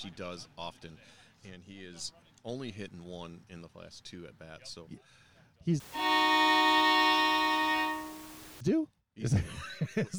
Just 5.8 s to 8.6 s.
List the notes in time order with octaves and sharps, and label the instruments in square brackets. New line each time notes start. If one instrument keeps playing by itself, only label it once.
[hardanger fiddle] D#4 F#4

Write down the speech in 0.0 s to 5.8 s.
he does often, and he is only hitting one in the last two at bats. So He's